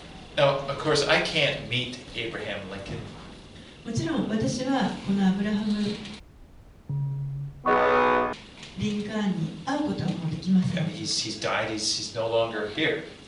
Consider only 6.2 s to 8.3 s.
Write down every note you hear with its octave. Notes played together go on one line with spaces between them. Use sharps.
C#3
B1 B3 G#4 D#5 C#6